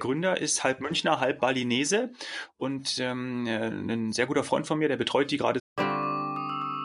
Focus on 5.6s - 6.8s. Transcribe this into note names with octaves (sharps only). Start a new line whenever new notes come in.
D3 G3 C4 F4 D6
C#6
D6
D#6
E6
D#6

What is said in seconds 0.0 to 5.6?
Gründer ist halb Münchner, halb Balinese und ähm, äh, ein sehr guter Freund von mir, der betreut die gerade